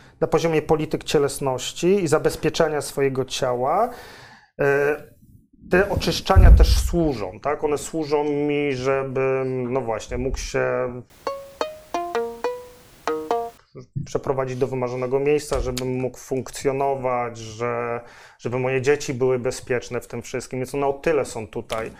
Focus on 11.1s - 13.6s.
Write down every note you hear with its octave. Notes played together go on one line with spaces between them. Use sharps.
C#5
D#5
F4
A#3
B4
D#3
A#3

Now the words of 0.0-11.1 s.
na poziomie polityk cielesności i zabezpieczenia swojego ciała. E, Te oczyszczania też służą, tak? One służą mi, żebym, no właśnie, mógł się